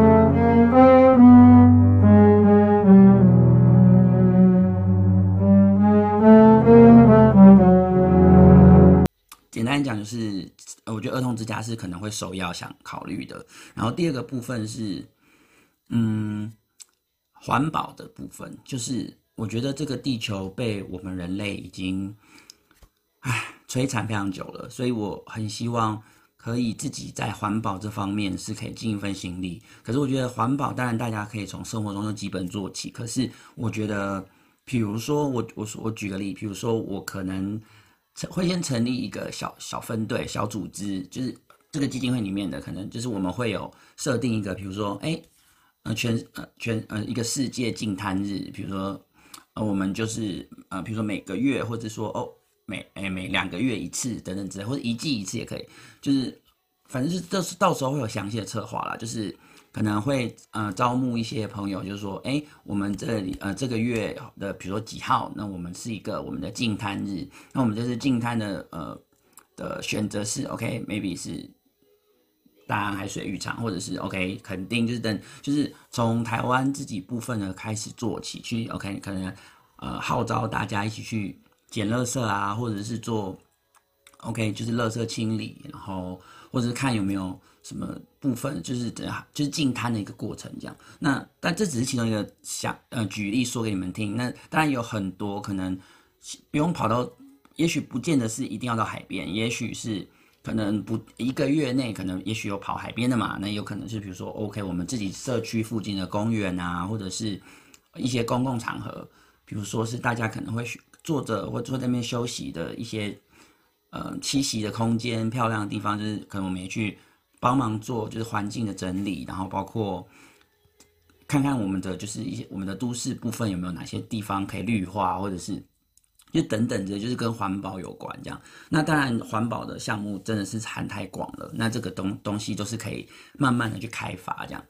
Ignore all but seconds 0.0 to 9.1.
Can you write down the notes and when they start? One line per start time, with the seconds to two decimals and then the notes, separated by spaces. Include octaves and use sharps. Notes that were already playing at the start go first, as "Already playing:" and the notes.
Already playing: F2 C#3 A3
0.33 A#3
0.74 C4
1.17 G2 B3
2.01 G#3
2.43 G#3
2.85 E2 B2 G3
3.27 F#3
4.54 G2
5.38 G3
5.79 G#3
6.22 E2 C3 A3
6.64 A#3
7.06 A3
7.34 G3
7.63 F#3
7.90 E2 C#3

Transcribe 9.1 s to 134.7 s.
简单讲就是，我觉得儿童之家是可能会首要想考虑的。然后第二个部分是，嗯，环保的部分，就是我觉得这个地球被我们人类已经，唉，摧残非常久了，所以我很希望可以自己在环保这方面是可以尽一份心力。可是我觉得环保当然大家可以从生活中的基本做起，可是我觉得，比如说我我我举个例，比如说我可能。会先成立一个小小分队、小组织，就是这个基金会里面的，可能就是我们会有设定一个，比如说，哎，呃，全呃全呃一个世界净滩日，比如说，呃，我们就是呃，比如说每个月，或者说哦，每哎每两个月一次等等之类，或者一季一次也可以，就是反正是这是到时候会有详细的策划啦，就是。可能会呃招募一些朋友，就是说，哎，我们这里呃这个月的，比如说几号，那我们是一个我们的净滩日，那我们这是净滩的呃 的选择是 OK，maybe、是 大安海水浴场，或者是 OK，肯定就是等就是从台湾自己部分的开始做起，去 OK，可能 呃号召大家一起去捡垃圾啊，或者是做 OK，就是垃圾清理，然后 或者是看有没有。什么部分就是这样，就是进滩的一个过程，这样。那但这只是其中一个想呃举例说给你们听。那当然有很多可能不用跑到，也许不见得是一定要到海边，也许是可能不一个月内可能也许有跑海边的嘛。那有可能是比如说 OK，我们自己社区附近的公园啊，或者是 一些公共场合，比如说是大家可能会坐着或坐在那边休息的一些呃栖息的空间，漂亮的地方，就是可能我们也去。帮忙做就是环境的整理，然后包括看看我们的就是一些我们的都市部分有没有哪些地方可以绿化，或者是就等等的，就是跟环保有关这样。那当然，环保的项目真的是涵太广了，那这个东东西都是可以慢慢的去开发这样。